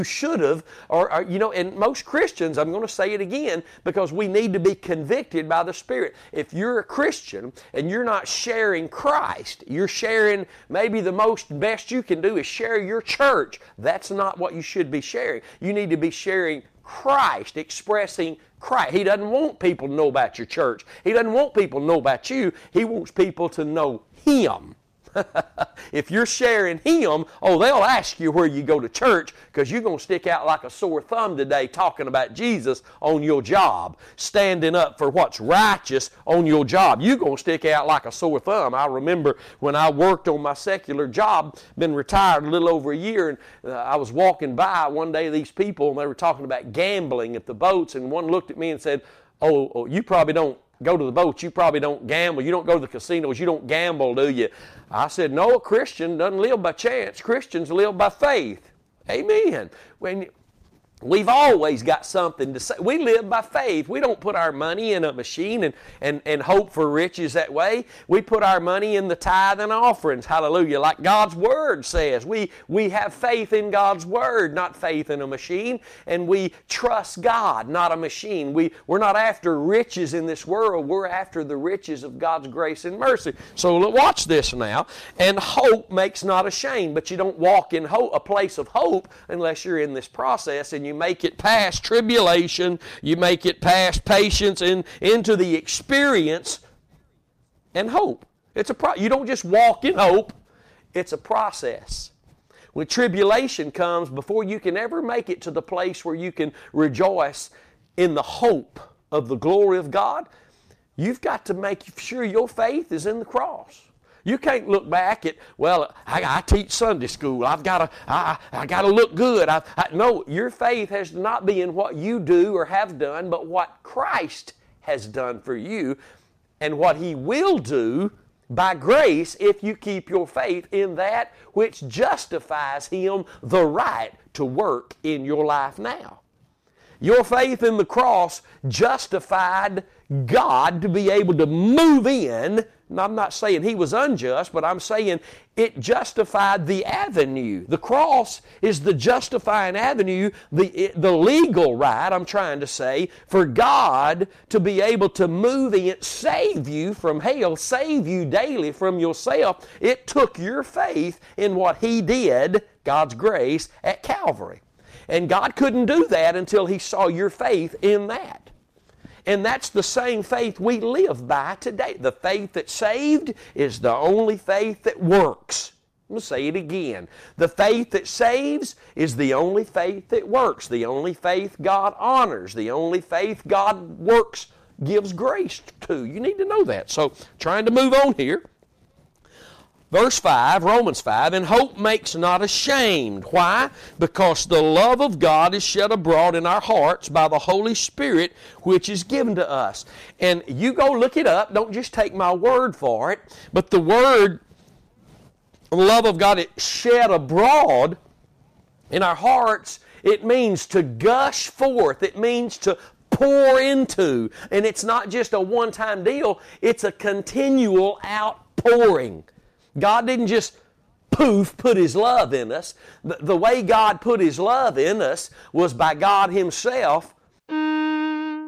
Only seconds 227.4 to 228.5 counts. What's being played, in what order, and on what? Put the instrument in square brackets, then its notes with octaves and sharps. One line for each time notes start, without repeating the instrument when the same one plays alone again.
[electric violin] D#4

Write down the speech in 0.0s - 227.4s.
should have. Or, or, you know, and most Christians, I'm going to say it again because we need to be convicted by the Spirit. If you're a Christian and you're not sharing Christ, you're sharing maybe the most best you can do is share your church. That's not what you should be sharing. You need to be sharing Christ, expressing Christ. He doesn't want people to know about your church. He doesn't want people to know about you. He wants people to know Him. if you're sharing Him, oh, they'll ask you where you go to church because you're going to stick out like a sore thumb today talking about Jesus on your job, standing up for what's righteous on your job. You're going to stick out like a sore thumb. I remember when I worked on my secular job, been retired a little over a year, and uh, I was walking by one day, these people, and they were talking about gambling at the boats, and one looked at me and said, Oh, oh you probably don't go to the boats, you probably don't gamble. You don't go to the casinos, you don't gamble, do you? I said, No, a Christian doesn't live by chance. Christians live by faith. Amen. When We've always got something to say. We live by faith. We don't put our money in a machine and, and, and hope for riches that way. We put our money in the tithe and offerings. Hallelujah. Like God's Word says. We, we have faith in God's Word, not faith in a machine. And we trust God, not a machine. We, we're not after riches in this world. We're after the riches of God's grace and mercy. So watch this now. And hope makes not ashamed. But you don't walk in hope, a place of hope unless you're in this process and you you make it past tribulation, you make it past patience and into the experience and hope. It's a pro- you don't just walk in hope, it's a process. When tribulation comes, before you can ever make it to the place where you can rejoice in the hope of the glory of God, you've got to make sure your faith is in the cross. You can't look back at, well, I, I teach Sunday school. I've got to, I, I got to look good. I, I, no, your faith has not be in what you do or have done, but what Christ has done for you and what He will do by grace if you keep your faith in that which justifies Him the right to work in your life now. Your faith in the cross justified God to be able to move in I'm not saying he was unjust, but I'm saying it justified the avenue. The cross is the justifying avenue, the, the legal right, I'm trying to say, for God to be able to move in, save you from hell, save you daily from yourself. It took your faith in what he did, God's grace, at Calvary. And God couldn't do that until he saw your faith in that. And that's the same faith we live by today. The faith that saved is the only faith that works. I'm going to say it again. The faith that saves is the only faith that works, the only faith God honors, the only faith God works, gives grace to. You need to know that. So, trying to move on here. Verse 5, Romans 5, and hope makes not ashamed. Why? Because the love of God is shed abroad in our hearts by the Holy Spirit which is given to us. And you go look it up. Don't just take my word for it. But the word, love of God, it shed abroad in our hearts. It means to gush forth. It means to pour into. And it's not just a one time deal, it's a continual outpouring. God didn't just poof, put His love in us. The, the way God put His love in us was by God Himself,